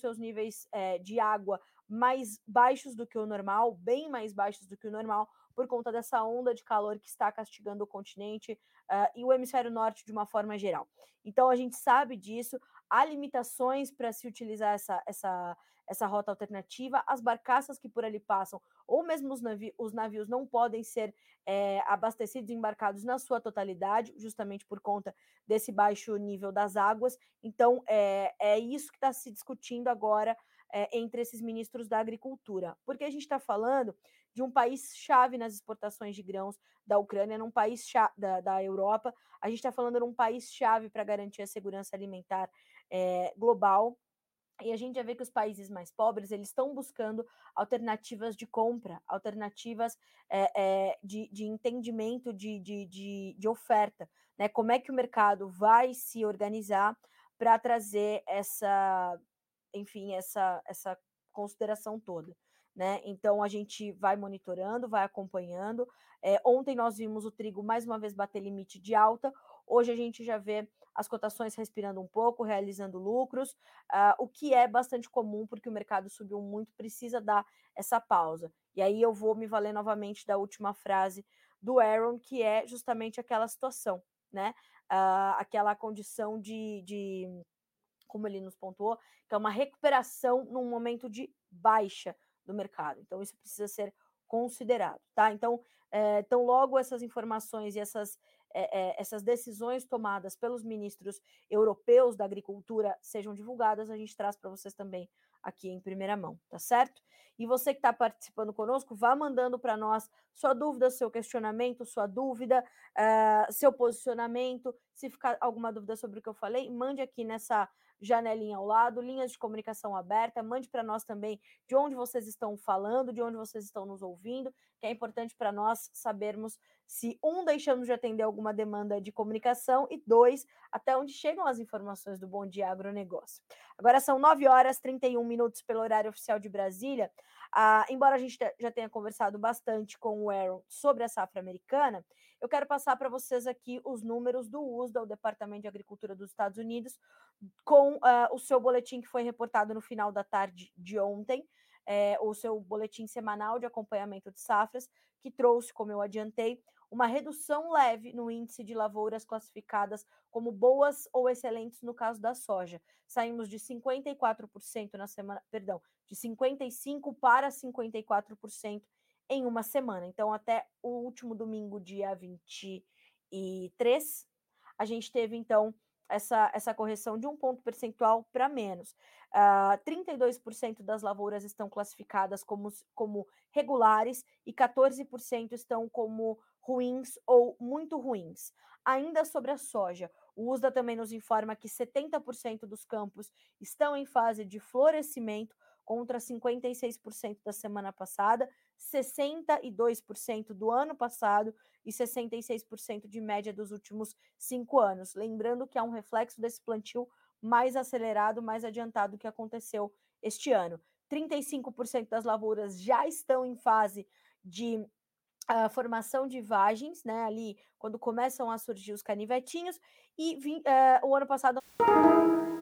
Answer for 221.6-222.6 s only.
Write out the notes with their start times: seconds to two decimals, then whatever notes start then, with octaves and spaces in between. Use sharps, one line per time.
221.80 A#4
221.88 G#4
221.96 D#4
222.03 E4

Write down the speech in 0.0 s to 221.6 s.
seus níveis é, de água mais baixos do que o normal, bem mais baixos do que o normal, por conta dessa onda de calor que está castigando o continente uh, e o hemisfério norte de uma forma geral. Então a gente sabe disso, há limitações para se utilizar essa, essa, essa rota alternativa, as barcaças que por ali passam, ou mesmo os, navi os navios não podem ser é, abastecidos e embarcados na sua totalidade, justamente por conta desse baixo nível das águas. Então é, é isso que está se discutindo agora é, entre esses ministros da agricultura, porque a gente está falando de um país chave nas exportações de grãos da Ucrânia, num país da, da Europa, a gente está falando de um país chave para garantir a segurança alimentar é, global. E a gente já vê que os países mais pobres eles estão buscando alternativas de compra, alternativas é, é, de, de, entendimento de, de, de, oferta, né? Como é que o mercado vai se organizar para trazer essa enfim, essa, essa consideração toda. Né? Então a gente vai monitorando, vai acompanhando. É, ontem nós vimos o trigo mais uma vez bater limite de alta. Hoje a gente já vê as cotações respirando um pouco, realizando lucros, uh, o que é bastante comum porque o mercado subiu muito, precisa dar essa pausa. E aí eu vou me valer novamente da última frase do Aaron, que é justamente aquela situação, né? Uh, aquela condição de, de como ele nos pontuou, que é uma recuperação num momento de baixa do mercado. Então, isso precisa ser considerado, tá? Então, é, tão logo essas informações e essas, é, essas decisões tomadas pelos ministros europeus da agricultura sejam divulgadas, a gente traz para vocês também aqui em primeira mão, tá certo? E você que está participando conosco, vá mandando para nós sua dúvida, seu questionamento, sua dúvida, uh, seu posicionamento. Se ficar alguma dúvida sobre o que eu falei, mande aqui nessa janelinha ao lado, linhas de comunicação aberta, mande para nós também de onde vocês estão falando, de onde vocês estão nos ouvindo, que é importante para nós sabermos se um deixamos de atender alguma demanda de comunicação e dois, até onde chegam as informações do Bom Dia Agronegócio. Agora são 9 horas 31 minutos pelo horário oficial de Brasília. Ah, embora a gente já tenha conversado bastante com o Aaron sobre a safra americana, eu quero passar para vocês aqui os números do USDA, o Departamento de Agricultura dos Estados Unidos, com ah, o seu boletim que foi reportado no final da tarde de ontem. É, o seu boletim semanal de acompanhamento de safras, que trouxe, como eu adiantei, uma redução leve no índice de lavouras classificadas como boas ou excelentes no caso da soja. Saímos de 54% na semana, perdão, de 55 para 54% em uma semana. Então, até o último domingo, dia 23, a gente teve então essa, essa correção de um ponto percentual para menos. Uh, ah, 32% das lavouras estão classificadas como, como regulares e 14% estão como ruins ou muito ruins. Ainda sobre a soja, o USDA também nos informa que 70% dos campos estão em fase de florescimento, contra 56% da semana passada, 62% do ano passado e 66% de média dos últimos cinco anos. Lembrando que é um reflexo desse plantio mais acelerado, mais adiantado que aconteceu este ano. 35% das lavouras já estão em fase de a formação de vagens, né? Ali quando começam a surgir os canivetinhos, e uh, o ano passado